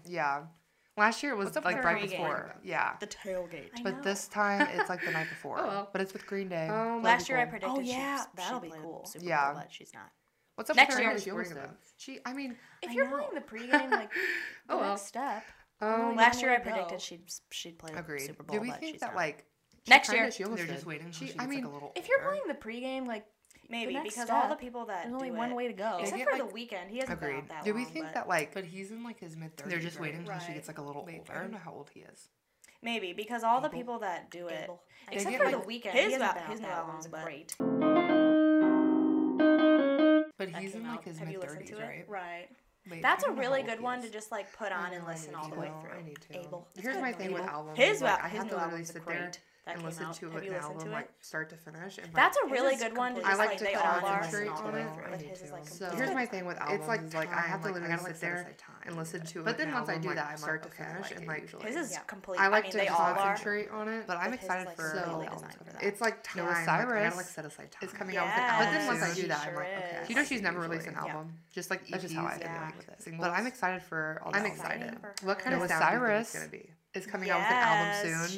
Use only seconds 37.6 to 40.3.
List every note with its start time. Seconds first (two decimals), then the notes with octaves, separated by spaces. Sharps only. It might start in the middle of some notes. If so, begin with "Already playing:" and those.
Already playing: D#2 C#3 F3 A3 C4
37.82 D#4
37.96 F4
38.09 D#4
38.61 C2 C3 F#3
39.40 D#4
39.59 D#4
39.79 C#4
39.99 D#4